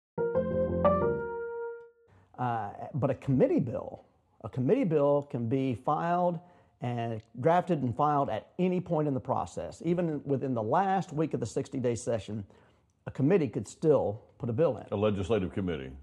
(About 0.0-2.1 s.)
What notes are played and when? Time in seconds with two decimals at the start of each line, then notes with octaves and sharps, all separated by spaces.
0.18 F3 A#4
0.34 F1 C5
0.51 F1
0.68 F2
0.85 G3 D5
1.01 D2 A#4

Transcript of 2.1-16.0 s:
Uh, but a committee bill, a committee bill can be filed and drafted and filed at any point in the process. Even within the last week of the 60 day session, a committee could still put a bill in. A legislative committee.